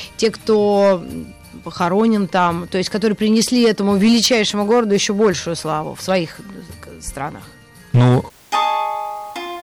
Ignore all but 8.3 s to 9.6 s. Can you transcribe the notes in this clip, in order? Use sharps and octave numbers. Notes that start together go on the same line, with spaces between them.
G#4 D#5 A5 C#6
F4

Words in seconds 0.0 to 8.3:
те, кто похоронен там, то есть которые принесли этому величайшему городу еще большую славу в своих странах. Ну,